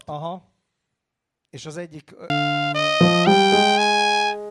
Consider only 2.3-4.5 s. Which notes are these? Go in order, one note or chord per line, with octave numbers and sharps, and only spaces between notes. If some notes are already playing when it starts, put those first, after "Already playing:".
Already playing: D3 F5
D#5
F3
G3 G5
G#3
G#5